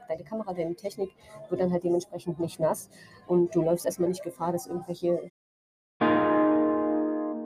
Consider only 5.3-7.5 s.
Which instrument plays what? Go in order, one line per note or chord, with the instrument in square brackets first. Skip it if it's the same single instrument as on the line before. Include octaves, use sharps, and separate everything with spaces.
[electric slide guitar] A#3 D#4 F4 G#4